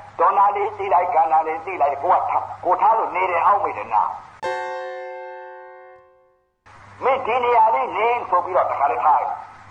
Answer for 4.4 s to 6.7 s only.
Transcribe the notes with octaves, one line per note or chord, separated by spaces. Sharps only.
F#4 C5 A5